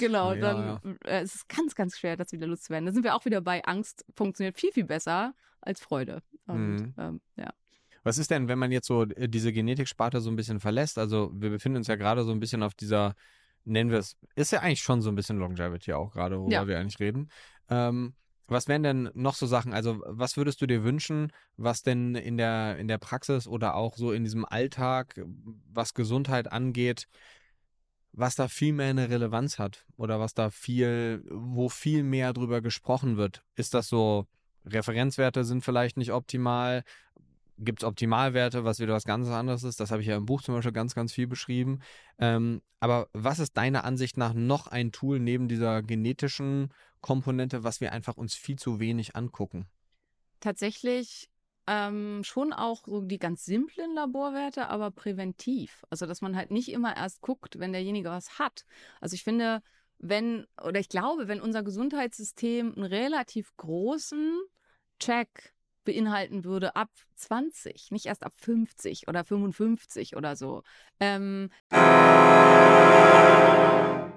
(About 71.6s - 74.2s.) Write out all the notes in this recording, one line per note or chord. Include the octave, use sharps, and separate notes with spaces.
F2 C3 E3 F#3 G#3 D#4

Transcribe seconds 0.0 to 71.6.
Genau, ja, dann ja. Äh, es ist ganz, ganz schwer, das wieder loszuwerden. Da sind wir auch wieder bei Angst funktioniert viel, viel besser als Freude. Und mhm. ähm, ja. Was ist denn, wenn man jetzt so äh, diese Genetiksparte so ein bisschen verlässt? Also wir befinden uns ja gerade so ein bisschen auf dieser, nennen wir es, ist ja eigentlich schon so ein bisschen Longevity auch gerade, worüber ja. wir eigentlich reden. Ähm, was wären denn noch so Sachen? Also, was würdest du dir wünschen, was denn in der, in der Praxis oder auch so in diesem Alltag, was Gesundheit angeht, was da viel mehr eine Relevanz hat oder was da viel, wo viel mehr drüber gesprochen wird? Ist das so, Referenzwerte sind vielleicht nicht optimal? Gibt es Optimalwerte, was wieder was ganz anderes ist. Das habe ich ja im Buch zum Beispiel ganz, ganz viel beschrieben. Ähm, aber was ist deiner Ansicht nach noch ein Tool neben dieser genetischen Komponente, was wir einfach uns viel zu wenig angucken? Tatsächlich ähm, schon auch so die ganz simplen Laborwerte, aber präventiv. Also dass man halt nicht immer erst guckt, wenn derjenige was hat. Also ich finde, wenn, oder ich glaube, wenn unser Gesundheitssystem einen relativ großen Check beinhalten würde ab 20, nicht erst ab 50 oder 55 oder so, ähm,